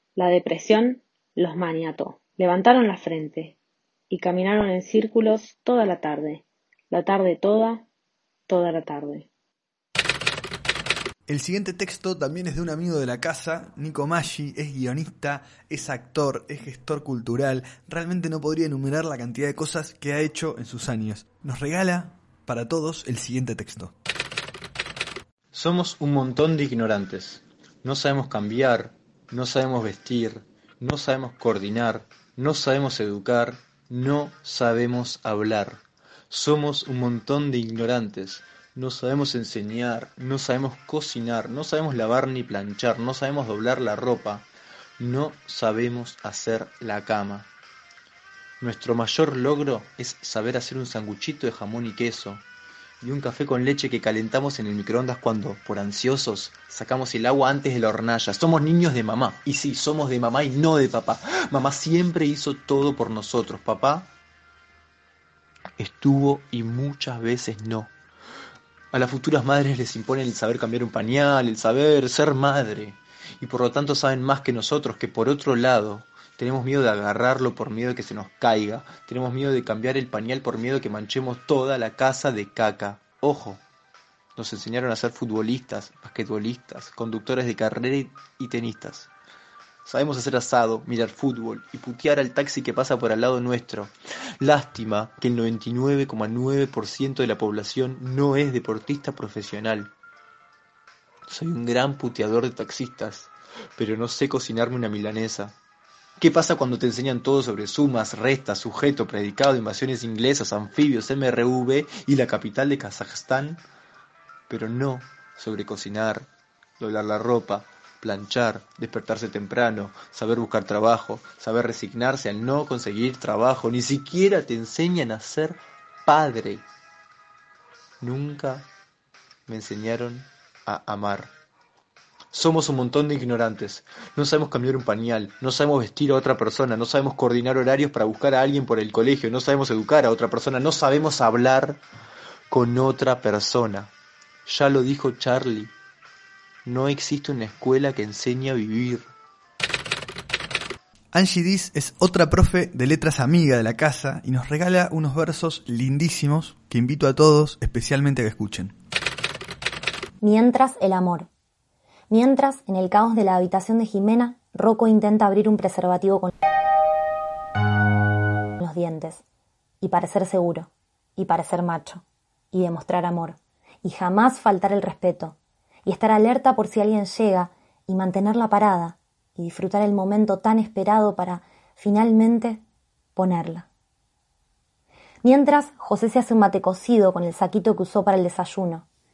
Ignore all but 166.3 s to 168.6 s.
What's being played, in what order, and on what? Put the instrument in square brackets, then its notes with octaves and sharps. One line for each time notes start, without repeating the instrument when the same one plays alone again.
[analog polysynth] D#5 [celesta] G5
[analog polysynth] G#2 F#5